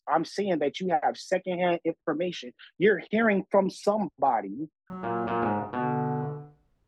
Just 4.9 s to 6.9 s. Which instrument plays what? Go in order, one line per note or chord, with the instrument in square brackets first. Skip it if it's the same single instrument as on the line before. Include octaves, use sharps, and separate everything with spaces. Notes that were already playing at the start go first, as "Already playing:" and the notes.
Already playing: [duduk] F#3
[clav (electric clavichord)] A#2
A#2
G#2
[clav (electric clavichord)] B2 [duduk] D3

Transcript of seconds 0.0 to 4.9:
I'm saying that you have secondhand information. You're hearing from somebody